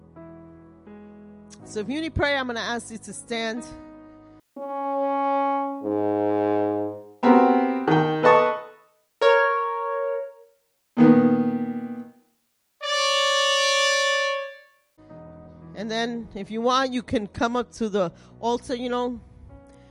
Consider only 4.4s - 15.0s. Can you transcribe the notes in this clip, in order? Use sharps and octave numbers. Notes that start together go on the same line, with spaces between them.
C#4
G#2
B3 C4 F#4 G4 A#4
D#3 G5
A4 B4 D#5 A5 C#6 D#6
A#4 C#5
A#2 D#3 B3
C#5 D5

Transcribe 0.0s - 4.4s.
So if you need prayer, I'm gonna ask you to stand.